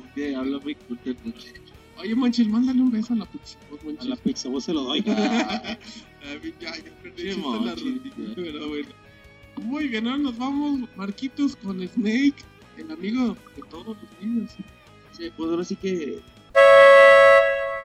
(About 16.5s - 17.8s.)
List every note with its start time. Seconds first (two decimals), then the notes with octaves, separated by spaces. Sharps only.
16.56 C#5 E5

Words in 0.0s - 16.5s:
Que habla muy culto el Monchis. Oye, Monchis, mándale un beso a la pixevoz, A la Pixelvoz se lo doy. Ya, ya perdí Sí, la rodilla, pero bueno. Muy bien, ahora nos vamos, Marquitos, con Snake, el amigo de todos los niños. Sí, pues ahora sí que